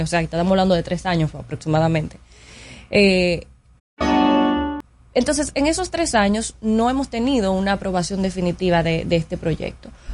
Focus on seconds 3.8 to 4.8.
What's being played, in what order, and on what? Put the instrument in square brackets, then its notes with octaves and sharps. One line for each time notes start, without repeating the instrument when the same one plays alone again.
[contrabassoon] G1 [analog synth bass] D2 [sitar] F#3 C#5 D#5 [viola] D4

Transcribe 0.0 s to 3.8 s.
O sea, estamos hablando de tres años aproximadamente. Eh,